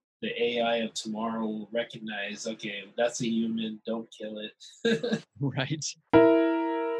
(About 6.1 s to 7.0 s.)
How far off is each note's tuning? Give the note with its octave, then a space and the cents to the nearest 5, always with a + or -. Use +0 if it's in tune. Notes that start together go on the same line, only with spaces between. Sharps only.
E4 +0 A#4 +0